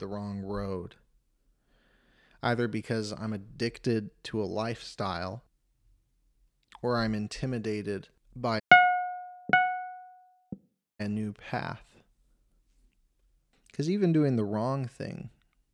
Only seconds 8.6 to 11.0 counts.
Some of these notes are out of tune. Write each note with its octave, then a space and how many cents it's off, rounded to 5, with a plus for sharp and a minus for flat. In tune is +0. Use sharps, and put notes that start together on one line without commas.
F#5 -40
F#5 -15